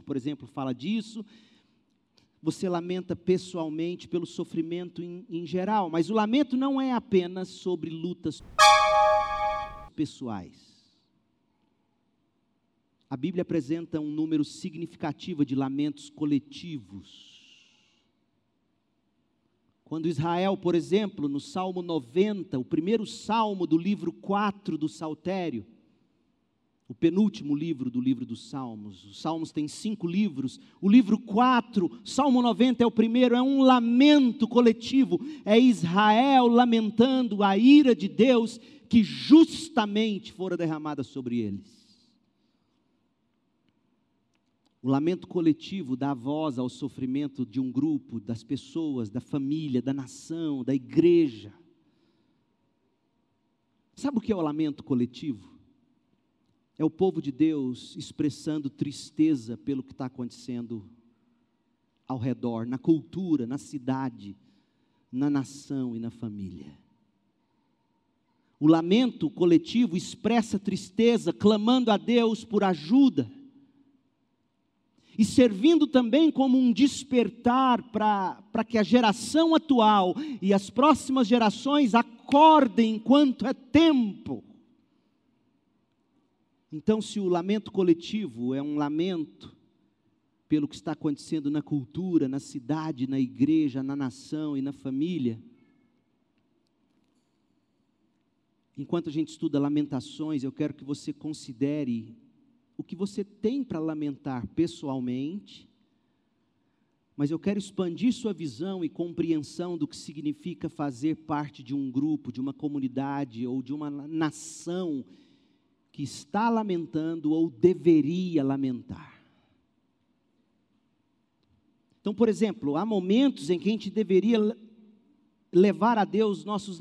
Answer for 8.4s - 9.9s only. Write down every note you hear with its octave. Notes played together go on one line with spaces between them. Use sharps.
D#5 G#5 C#6 D6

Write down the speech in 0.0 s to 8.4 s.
por exemplo, fala disso. Você lamenta pessoalmente pelo sofrimento em, em geral, mas o lamento não é apenas sobre lutas